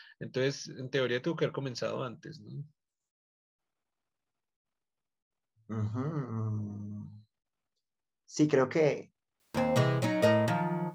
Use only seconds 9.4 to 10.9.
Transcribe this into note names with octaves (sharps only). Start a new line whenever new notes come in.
D#2 C4
C3 E3 G#3
F#3 C#4 D#4
A2 A#4 D#5
D#3 F3 F#3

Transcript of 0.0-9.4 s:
Entonces, en teoría tuvo que haber comenzado antes, ¿no? Sí, creo que